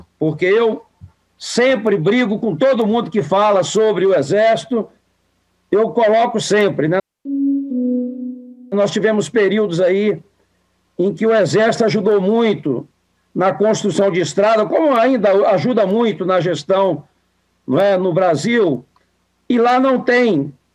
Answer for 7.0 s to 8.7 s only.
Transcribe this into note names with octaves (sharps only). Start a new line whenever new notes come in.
C#4
B3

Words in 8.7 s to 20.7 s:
Nós tivemos períodos aí em que o Exército ajudou muito na construção de estrada, como ainda ajuda muito na gestão não é, no Brasil, e lá não tem,